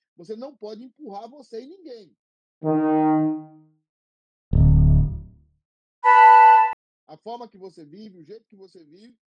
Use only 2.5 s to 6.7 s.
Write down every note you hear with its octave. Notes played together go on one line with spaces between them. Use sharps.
D#3
D1
B4 A5 B5